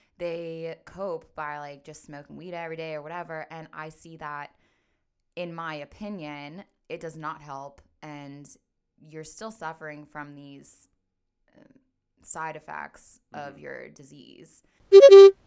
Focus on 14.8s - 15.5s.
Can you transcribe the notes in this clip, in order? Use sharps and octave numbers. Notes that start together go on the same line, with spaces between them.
G4
C#5
G4